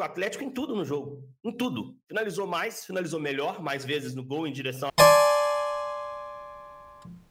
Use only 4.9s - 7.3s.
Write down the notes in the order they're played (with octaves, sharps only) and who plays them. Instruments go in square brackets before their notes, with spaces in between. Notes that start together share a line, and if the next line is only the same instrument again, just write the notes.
[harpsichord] D5 G#5 A5 C6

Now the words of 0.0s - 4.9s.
o Atlético em tudo no jogo, em tudo. Finalizou mais, finalizou melhor, mais vezes no gol em direção